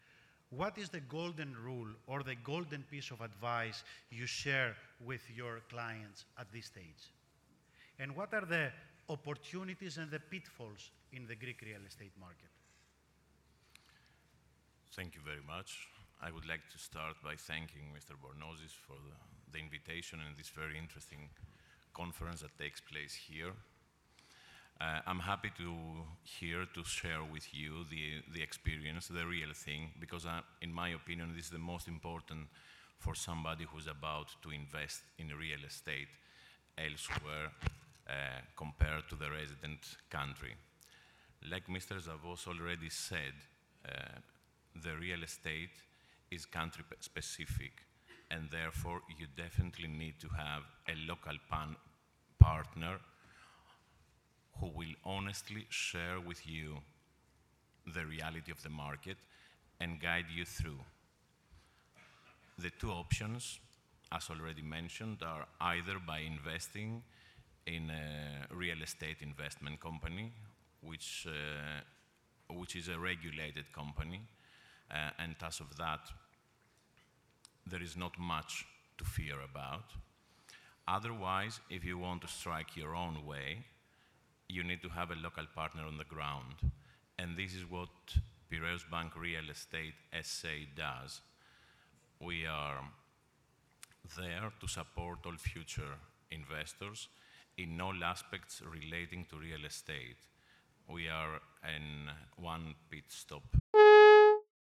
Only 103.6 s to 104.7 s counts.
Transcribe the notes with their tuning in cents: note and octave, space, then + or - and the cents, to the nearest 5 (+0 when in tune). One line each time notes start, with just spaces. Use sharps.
G#4 +30